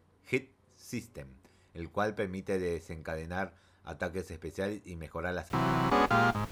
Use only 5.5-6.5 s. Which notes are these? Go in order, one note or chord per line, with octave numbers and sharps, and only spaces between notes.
C3 E3 F#3
G#3 B3 C#4 D4 F#4 G#4
A#2 G#3 F4 G4 F5
G#2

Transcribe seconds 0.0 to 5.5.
Hit System el cual permite desencadenar ataques especiales y mejorar las